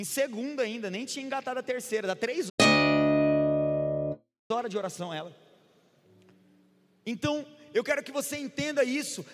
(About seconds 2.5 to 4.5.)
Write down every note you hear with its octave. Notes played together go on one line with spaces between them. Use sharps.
D2 D4 D#5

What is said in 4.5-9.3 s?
horas de oração ela. Então, eu quero que você entenda isso.